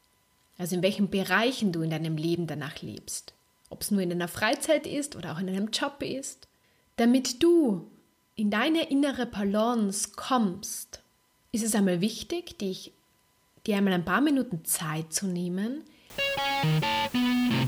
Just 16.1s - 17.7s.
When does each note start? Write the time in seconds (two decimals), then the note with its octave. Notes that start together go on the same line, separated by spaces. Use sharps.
16.19 C#5
16.38 C#5 G#5
16.63 D#3
16.83 C#5 A5
17.15 B3
17.50 A2 C3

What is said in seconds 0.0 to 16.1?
Also in welchen Bereichen du in deinem Leben danach lebst ob es nur in deiner Freizeit ist oder auch in deinem Job ist, damit du in deine innere Balance kommst, ist es einmal wichtig, dich, dir einmal ein paar Minuten Zeit zu nehmen,